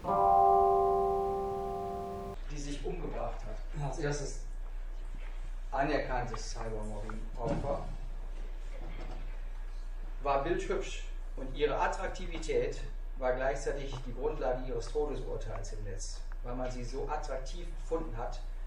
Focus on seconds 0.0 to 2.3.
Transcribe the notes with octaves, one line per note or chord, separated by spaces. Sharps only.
F3 G3